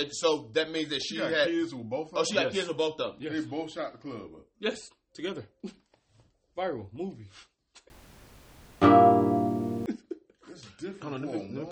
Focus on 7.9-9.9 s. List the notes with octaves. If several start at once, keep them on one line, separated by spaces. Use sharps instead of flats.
G2 A#2 A#3 E4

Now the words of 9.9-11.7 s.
It's different. Hold on, let a me, let me woman.